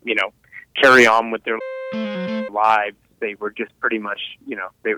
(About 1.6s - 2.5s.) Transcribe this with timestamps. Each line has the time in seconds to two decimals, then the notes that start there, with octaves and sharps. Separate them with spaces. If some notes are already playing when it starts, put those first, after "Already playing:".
Already playing: C5
1.93 A3
2.04 G#3
2.15 F#3
2.28 A3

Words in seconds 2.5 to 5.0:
lives. They were just pretty much you know they